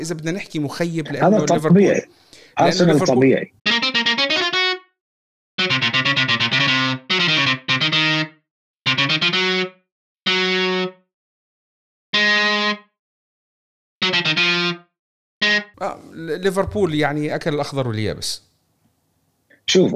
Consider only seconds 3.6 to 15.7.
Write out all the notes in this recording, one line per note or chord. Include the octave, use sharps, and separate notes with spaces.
G#3
A#3
C4
A#3
A#3
C#4
D#4
F#4
F4
F#4
F#3
C3
A#2
C3
C#3
C3
A#2
A#2
C3
C#3
C3
F#3
F3
D#3
C#3
C3
C3
D#3
D#3
C3
C#3
D#3
F3
F#3
F#3
G#3
F#3
F3
D#3
F3
G#3